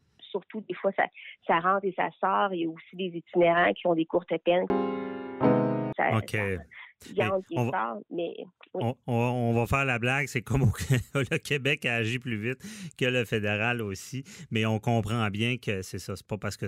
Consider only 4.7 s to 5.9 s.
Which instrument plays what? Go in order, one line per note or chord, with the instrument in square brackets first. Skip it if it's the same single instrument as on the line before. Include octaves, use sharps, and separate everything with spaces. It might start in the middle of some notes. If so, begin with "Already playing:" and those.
Already playing: [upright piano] G3 C4 F4 G#4
C3 D#3 G#3 B3